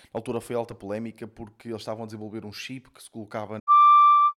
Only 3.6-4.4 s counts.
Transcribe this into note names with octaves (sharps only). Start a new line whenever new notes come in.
D6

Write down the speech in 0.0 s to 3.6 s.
na altura foi alta polémica porque eles estavam a desenvolver um chip que se colocava